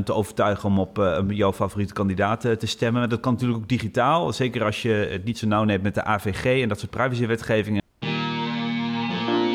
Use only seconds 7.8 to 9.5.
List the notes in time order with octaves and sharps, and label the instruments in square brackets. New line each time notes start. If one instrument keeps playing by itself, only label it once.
[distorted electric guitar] A#2 [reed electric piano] D#3 G3
[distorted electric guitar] A#2 [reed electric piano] F3 A3
[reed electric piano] D4 F4
C4